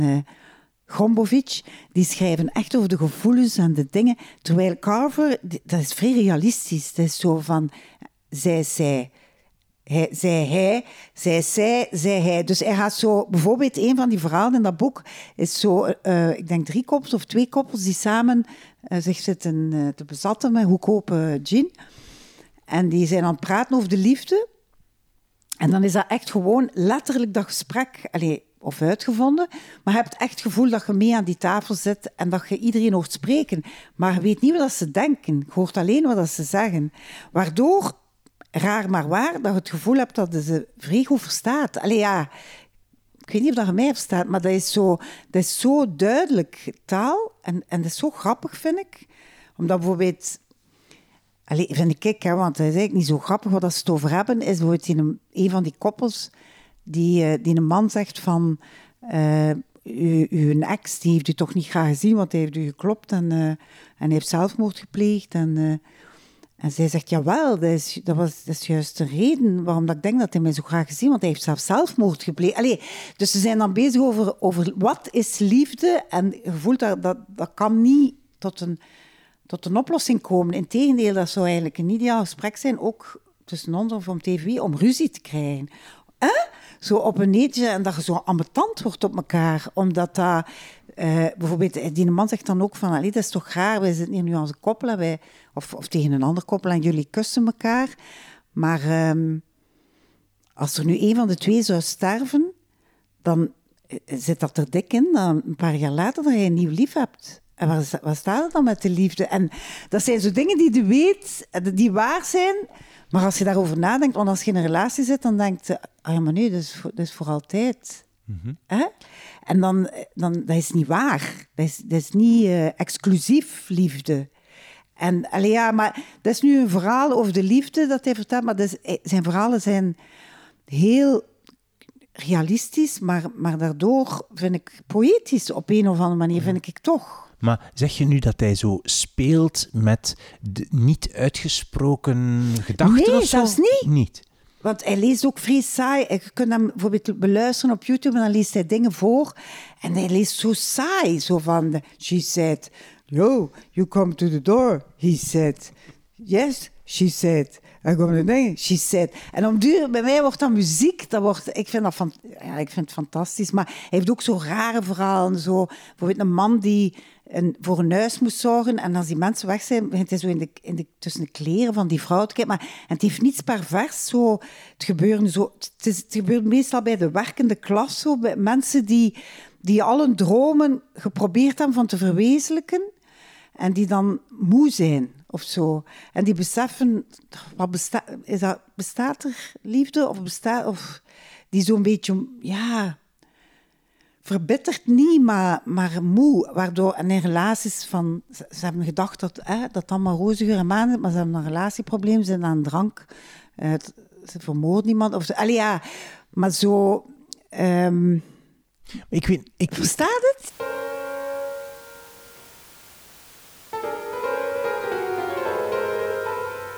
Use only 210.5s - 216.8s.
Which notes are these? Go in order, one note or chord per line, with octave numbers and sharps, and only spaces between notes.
C#4 A#4 C5
A4
D4 G#4 A#4
B4
C#4 A#4 C5
B4
G#4 A#4
G4
F#4 G#4
F4 G4
C#5
C5
G#3 A4 B4
A#4 C5
A#4 C5
A4 B4